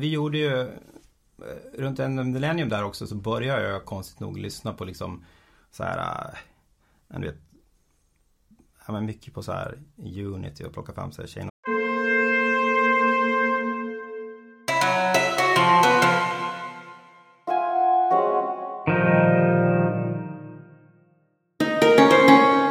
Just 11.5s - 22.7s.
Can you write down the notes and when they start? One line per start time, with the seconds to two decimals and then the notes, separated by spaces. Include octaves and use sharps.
11.67 A#3 A4 C5
14.68 E4
14.81 F#3
15.14 E5
15.38 F#4
15.56 F3
15.83 B3
16.02 F3
17.47 F4 E5 F#5 G#5
18.10 G#3 C4 C#4 F#4
18.87 A#2 D3 D#3 F3 G3 D#4
21.60 D#4
21.82 A#4
21.98 C#4
22.11 C5
22.28 C#4